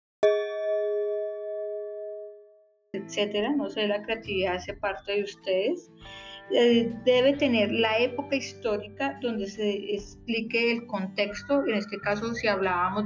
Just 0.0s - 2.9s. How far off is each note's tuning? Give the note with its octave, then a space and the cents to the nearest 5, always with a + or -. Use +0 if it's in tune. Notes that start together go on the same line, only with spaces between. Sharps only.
G#4 -5 D#5 +30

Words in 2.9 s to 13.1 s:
etcétera. No sé, la creatividad hace parte de ustedes. Eh, debe tener la época histórica donde se explique el contexto. En este caso, si hablábamos